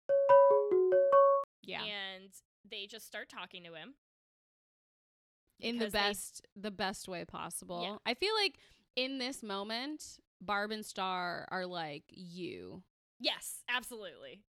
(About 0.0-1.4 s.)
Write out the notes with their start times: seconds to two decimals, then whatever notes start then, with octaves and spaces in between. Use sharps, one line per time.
0.09 C#5
0.29 C#5 B5
0.51 G#4
0.71 F#4
0.92 C#5
1.12 C#5 C#6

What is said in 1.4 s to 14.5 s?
yeah and they just start talking to him. in the because they- best the best way possible Yeah. i feel like in this moment barb and star are like you Yes, absolutely.